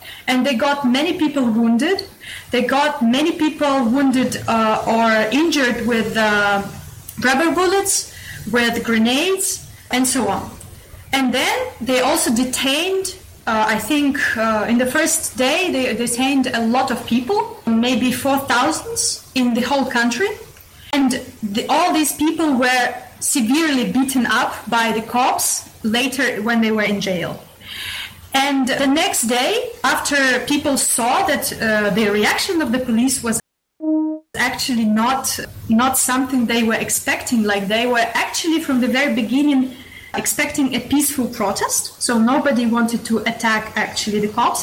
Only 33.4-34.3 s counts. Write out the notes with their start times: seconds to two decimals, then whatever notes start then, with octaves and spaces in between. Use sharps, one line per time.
33.82 D#4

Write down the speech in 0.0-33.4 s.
and they got many people wounded. They got many people wounded uh, or injured with uh, rubber bullets, with grenades, and so on. And then they also detained, uh, I think uh, in the first day, they detained a lot of people, maybe 4,000 in the whole country. And the, all these people were severely beaten up by the cops later when they were in jail. And the next day, after people saw that uh, the reaction of the police was